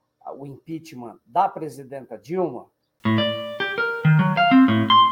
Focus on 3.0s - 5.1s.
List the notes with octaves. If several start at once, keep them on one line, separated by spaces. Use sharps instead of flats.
A2
D5
G4
A#4
D#3
F#3
F5
C4
A2
C6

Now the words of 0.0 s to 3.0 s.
a, o impeachment da presidenta Dilma,